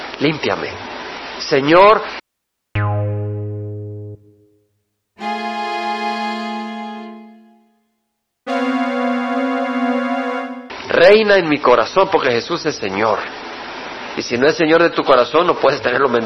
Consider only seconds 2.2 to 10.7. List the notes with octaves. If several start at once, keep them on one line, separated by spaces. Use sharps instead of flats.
G#2
A3 F4 G#4
B3 C4 C#5 F5